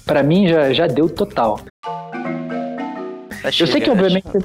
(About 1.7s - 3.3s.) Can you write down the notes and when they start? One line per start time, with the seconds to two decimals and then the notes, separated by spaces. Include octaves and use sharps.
1.83 E3 A#4 F5 A5 D6
2.12 A3 B3 E4 F4 F#5 G5
2.25 E3 G3 B3 E4
2.49 G3 B3 A#4 C#5 D#5 F5
2.78 G3 C#4 D#4 A#4 F#5 A5
2.96 G3 C#4 F#4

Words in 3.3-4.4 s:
Tá Eu sei que, chega, obviamente,